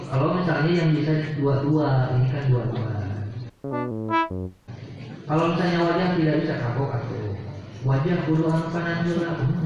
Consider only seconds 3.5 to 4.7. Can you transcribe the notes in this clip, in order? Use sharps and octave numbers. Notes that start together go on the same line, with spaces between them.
C#3
B2 D4
A2
E4
F#2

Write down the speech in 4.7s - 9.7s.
Kalau misalnya wajah tidak bisa kapok atau wajah kudu anu kanan heula